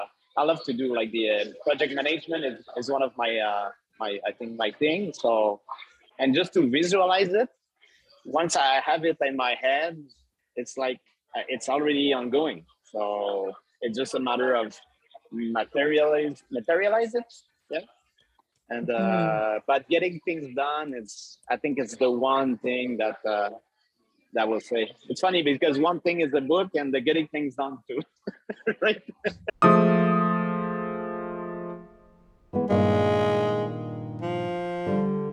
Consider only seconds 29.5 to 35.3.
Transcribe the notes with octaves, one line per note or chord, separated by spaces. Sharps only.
F3 G#3 A3 D#6
E3 G#3 B3
G2 A#2 D#3 G#3
F3
D3 G3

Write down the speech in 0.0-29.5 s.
i love to do like the uh, project management is, is one of my uh, my i think my thing so and just to visualize it once i have it in my head it's like uh, it's already ongoing. So it's just a matter of materialize materialize it yeah? And uh, but getting things done is i think it's the one thing that uh, that will say. It's funny because one thing is the book and the getting things done too. Right?